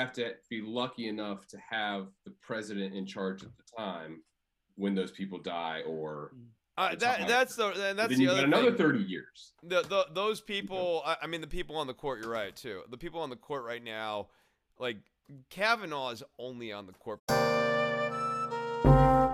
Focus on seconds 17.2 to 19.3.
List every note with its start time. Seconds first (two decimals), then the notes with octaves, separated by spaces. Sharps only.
17.29 D#2 C3 D5 G5
18.10 E6
18.50 A#4
18.85 G1 C#3 C4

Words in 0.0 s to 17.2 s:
have to be lucky enough to have the president in charge at the time when those people die or mm. Uh, that that's the and that's the other another thing. thirty years. The, the those people, I, I, mean, the people on the court. You're right too. The people on the court right now, like Kavanaugh, is only on the court